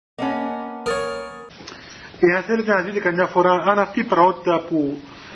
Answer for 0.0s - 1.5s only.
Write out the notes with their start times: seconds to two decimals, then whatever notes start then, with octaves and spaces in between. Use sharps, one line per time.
0.18 A#3 B3 C#4 D#5 A5
0.86 A#4 C#5 D#6 A6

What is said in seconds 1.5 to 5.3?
εάν θέλετε να δείτε καμιά φορά αν αυτή η πραότητα που,